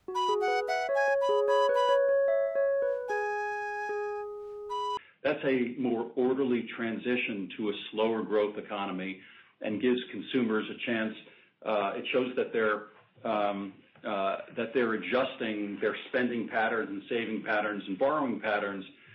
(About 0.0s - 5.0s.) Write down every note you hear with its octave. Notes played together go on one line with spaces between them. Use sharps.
F#4
B5
G#4
F#5
B4
E5 F#5
C#5
G#5
C#5
B5
G#4
C#5 B5
B4
B5
C#5
C#5
E5
C#5
B4
G#4 G#5
G#4
B5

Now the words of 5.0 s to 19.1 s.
that's a more orderly transition to a slower growth economy and gives consumers a chance. Uh it shows that they're um uh that they're adjusting their spending patterns and saving patterns and borrowing patterns